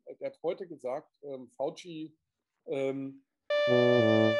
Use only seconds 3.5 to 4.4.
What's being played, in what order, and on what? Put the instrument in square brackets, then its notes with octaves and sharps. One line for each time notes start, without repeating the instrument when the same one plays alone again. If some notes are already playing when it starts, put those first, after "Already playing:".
Already playing: [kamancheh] D5
[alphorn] B2
A2